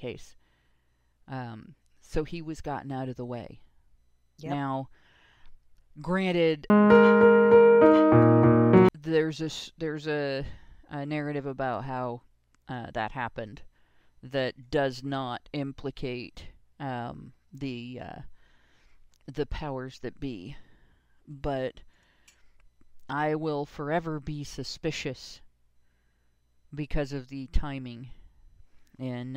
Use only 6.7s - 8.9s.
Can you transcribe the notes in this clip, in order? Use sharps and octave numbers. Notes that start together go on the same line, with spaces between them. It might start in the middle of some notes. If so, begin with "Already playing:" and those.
Already playing: G#3
A#4
A#4
A#4
D#4
A#2
A#2
F#3